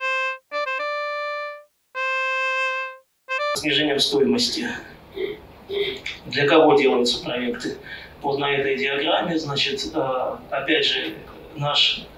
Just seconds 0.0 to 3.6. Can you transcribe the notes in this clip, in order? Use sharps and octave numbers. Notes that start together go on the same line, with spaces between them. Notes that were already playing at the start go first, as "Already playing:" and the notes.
Already playing: C5
D5
C5
D5
C5
C5
D5